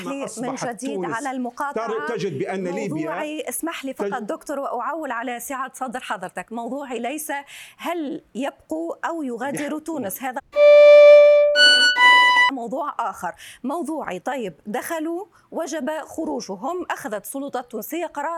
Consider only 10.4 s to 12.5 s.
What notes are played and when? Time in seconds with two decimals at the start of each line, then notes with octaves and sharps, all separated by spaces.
10.55 D5
11.57 F#6
11.98 B5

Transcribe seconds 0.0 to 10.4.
لي من جديد على المقاطعة. تجد بأن ليبيا اسمح لي فقط دكتور وأعول على سعة صدر حضرتك. موضوعي ليس هل يبقوا أو يغادروا تونس. هذا